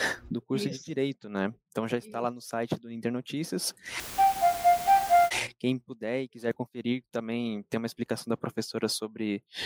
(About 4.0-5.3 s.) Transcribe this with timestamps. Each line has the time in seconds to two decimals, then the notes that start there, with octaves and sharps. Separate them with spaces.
4.18 G5
4.42 F5
4.64 F5
4.87 G5
5.10 F5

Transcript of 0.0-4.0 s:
do curso Isso. de Direito, né? Então já está lá no site do Internotícias.